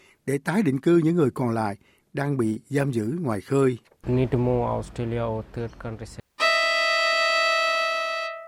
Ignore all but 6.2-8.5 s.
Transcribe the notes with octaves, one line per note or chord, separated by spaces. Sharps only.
D#5 E5